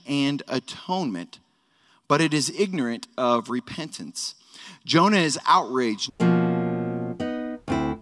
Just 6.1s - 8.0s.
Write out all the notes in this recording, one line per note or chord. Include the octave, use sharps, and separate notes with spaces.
B2 F3 A#3 C#4
B3 D#4
D2 C4 E4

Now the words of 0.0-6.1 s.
and atonement, but it is ignorant of repentance. Jonah is outraged